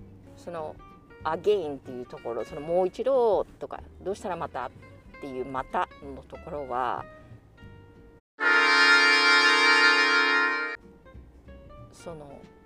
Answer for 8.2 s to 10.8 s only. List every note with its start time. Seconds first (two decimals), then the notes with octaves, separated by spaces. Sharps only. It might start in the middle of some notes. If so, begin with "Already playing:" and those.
8.42 C#4 D#4 F4 A4 A#4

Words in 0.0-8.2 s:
その「アゲイン」っていうところその「もう一度」とか「どうしたらまた」っていう「また」のところは